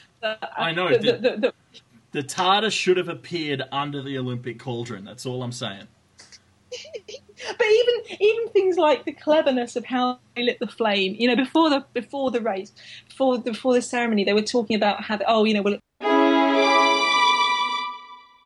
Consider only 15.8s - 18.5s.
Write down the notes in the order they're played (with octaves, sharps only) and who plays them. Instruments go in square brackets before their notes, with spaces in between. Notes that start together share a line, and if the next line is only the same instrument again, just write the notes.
[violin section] C#4 E4 G#4
B5 D6